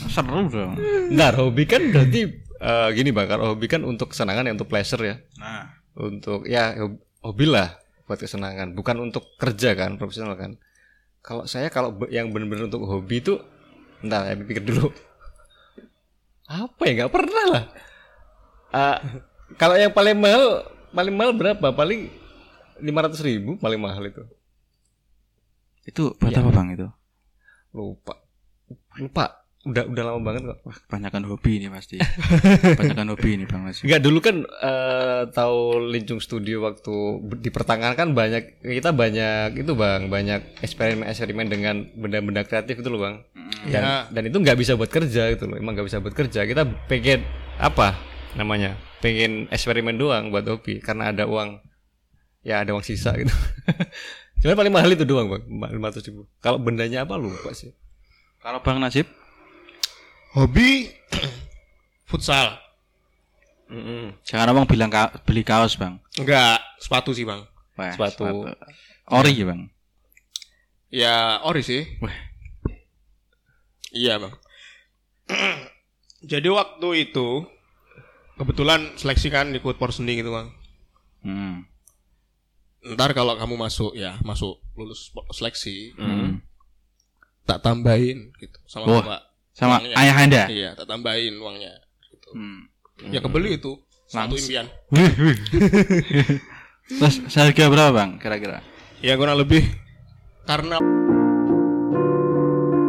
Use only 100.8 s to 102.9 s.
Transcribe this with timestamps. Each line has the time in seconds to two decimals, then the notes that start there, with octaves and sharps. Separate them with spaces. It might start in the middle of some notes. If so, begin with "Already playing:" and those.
Already playing: F3 A#3 D4
101.08 A#2 F3 A#3 D4
101.49 A#2 F3 A#3 D4
101.91 D3 F#3 B3 D4 F4
102.31 D3 F#3 B3 D4 F4
102.72 D4 F4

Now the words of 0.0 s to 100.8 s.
seru dong. Nah, hobi kan berarti eh, gini Bang, kalau hobi kan untuk kesenangan ya, untuk pleasure ya. Nah, Untuk ya hob- hobi lah buat kesenangan, bukan untuk kerja kan, profesional kan. Kalau saya kalau yang benar-benar untuk hobi itu entar saya pikir dulu. Apa ya nggak pernah lah. Ah, kalau yang paling mahal paling mahal berapa? Paling 500 ribu paling mahal itu. itu buat apa bang itu? Lupa. Lupa. Udah udah lama banget kok. Wah, kebanyakan hobi ini pasti. kebanyakan hobi ini bang Nasib. Enggak dulu kan eh, tahu Lincung Studio waktu di pertengahan kan banyak kita banyak itu bang banyak eksperimen-eksperimen dengan benda-benda kreatif itu loh bang dan, Ya. dan itu nggak bisa buat kerja gitu loh emang nggak bisa buat kerja kita pengen apa namanya pengen eksperimen doang buat hobi karena ada uang ya ada uang sisa gitu Cuma paling mahal itu doang bang lima ratus ribu kalau bendanya apa lupa sih Kalau bang Nasib, Hobi futsal. jangan abang bilang ka- beli kaos bang. Enggak, sepatu sih, Bang. Wah, Sepatu. Ori ya bang. Ya, ori sih. Wah, Iya, Bang. Jadi waktu itu kebetulan seleksi kan ikut porseni gitu, Bang. hmm. Ntar kalau kamu masuk ya, masuk lulus seleksi, Hmm. tak tambahin gitu sama Wah, Bapak. Sama Uangnya. ayah anda. Iya, tak tambahin uangnya gitu. Hmm. Ya kebeli itu. Satu Langs- impian. Terus harga berapa bang kira-kira? Ya kurang lebih karena